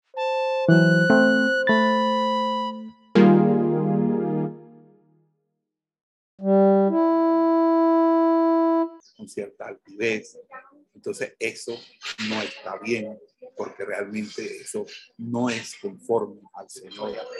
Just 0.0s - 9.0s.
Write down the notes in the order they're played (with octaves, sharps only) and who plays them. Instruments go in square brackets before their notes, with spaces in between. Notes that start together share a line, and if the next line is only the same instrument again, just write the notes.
[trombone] C5 [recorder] A5
[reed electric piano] E3 F#3 [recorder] F#6
[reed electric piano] A3 C4
[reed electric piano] A3 A6 [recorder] B5
[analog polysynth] D#3 G3 A#3 F4 G#4
[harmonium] G3
E4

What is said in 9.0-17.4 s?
con cierta altivez. Entonces eso no está bien porque realmente eso no es conforme al Señor.